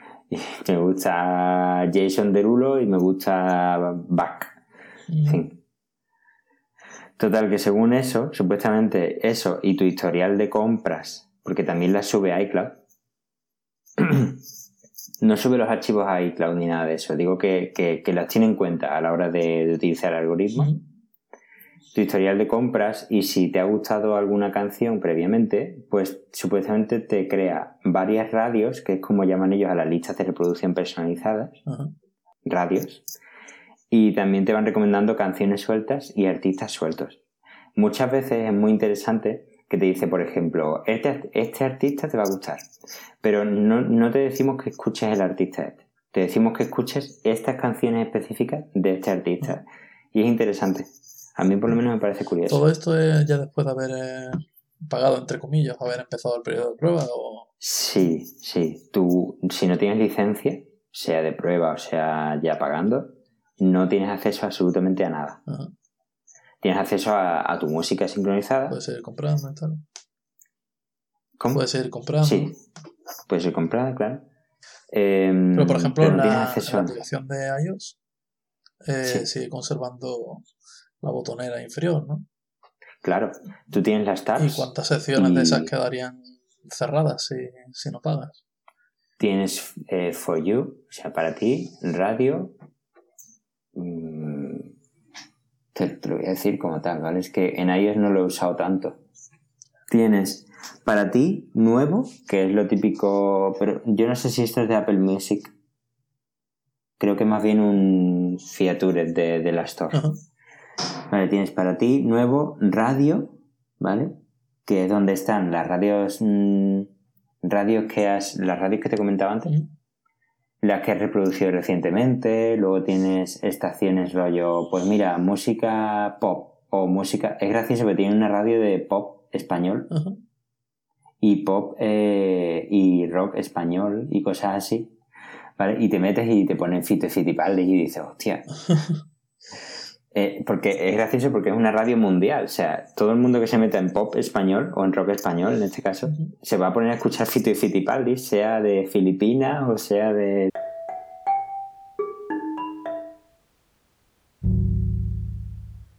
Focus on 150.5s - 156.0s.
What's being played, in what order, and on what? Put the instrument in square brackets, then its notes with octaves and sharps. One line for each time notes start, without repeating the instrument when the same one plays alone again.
[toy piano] E5
F#5
G5
G#4
D#4
B5
E5
[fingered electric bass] G#1 C#2 F#3